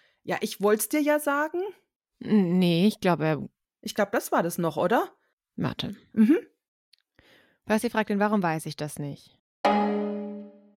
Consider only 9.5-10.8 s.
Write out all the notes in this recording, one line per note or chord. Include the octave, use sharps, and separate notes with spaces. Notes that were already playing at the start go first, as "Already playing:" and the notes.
G#3 D4 G#4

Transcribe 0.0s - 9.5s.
ja, ich wollte es dir ja sagen? Nee, ich glaube, er, Ich glaube, das war das noch, oder? warte. Mhm. Percy fragt ihn, warum weiß ich das nicht?